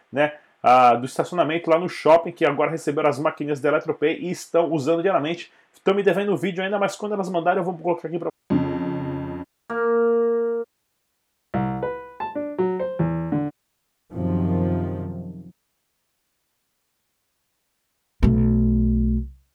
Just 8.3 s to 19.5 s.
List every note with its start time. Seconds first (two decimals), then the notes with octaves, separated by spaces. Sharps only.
8.50 F2 C#3
9.70 A#3
11.54 C2
11.82 B4
12.20 A5
12.35 D4
12.58 F#3
12.79 C5
12.99 E2
13.32 D3
14.13 F#2 C3 D#3 F3
18.23 B1 A3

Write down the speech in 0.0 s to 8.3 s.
né? Ah, do estacionamento lá no shopping, que agora receberam as maquininhas da Eletropay e estão usando diariamente Estão me devendo o vídeo ainda, mas quando elas mandarem eu vou colocar aqui para